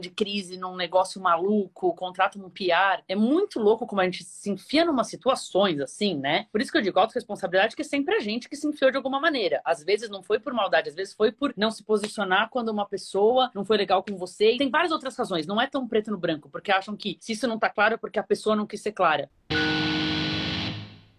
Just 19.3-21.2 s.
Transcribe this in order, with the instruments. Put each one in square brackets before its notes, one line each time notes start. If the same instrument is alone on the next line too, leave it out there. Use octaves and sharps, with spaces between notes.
[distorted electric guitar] F2 G#2 [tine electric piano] D#3 F#6